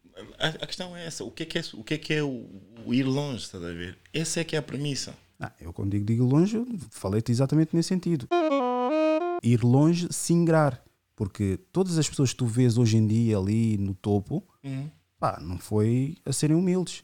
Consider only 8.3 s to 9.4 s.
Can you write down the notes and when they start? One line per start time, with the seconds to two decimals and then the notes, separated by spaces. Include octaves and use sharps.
8.32 F4
8.41 D#4
8.50 C#4
8.60 B3
8.89 D#4
9.20 F4